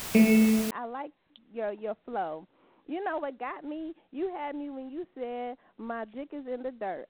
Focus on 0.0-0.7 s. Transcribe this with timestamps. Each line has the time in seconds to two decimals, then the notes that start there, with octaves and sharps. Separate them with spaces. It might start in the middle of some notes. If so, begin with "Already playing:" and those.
0.15 A3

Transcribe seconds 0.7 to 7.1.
I like your your flow. You know what got me? You had me when you said my dick is in the dirt.